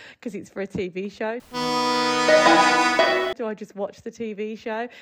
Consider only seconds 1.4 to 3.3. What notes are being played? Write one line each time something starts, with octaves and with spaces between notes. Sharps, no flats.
D#3 B3
D#5
E4 F#5 G#5
F#4 E5